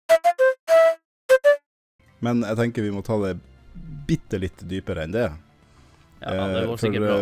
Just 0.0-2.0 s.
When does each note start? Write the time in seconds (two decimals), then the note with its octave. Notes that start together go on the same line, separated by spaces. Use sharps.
0.10 E5
0.25 F5
0.39 C5
0.69 E5
1.30 C5
1.44 D5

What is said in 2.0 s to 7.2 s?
Men jeg tenker vi må ta det bitte litt dypere enn det. Ja, det Eh, går sikkert bra.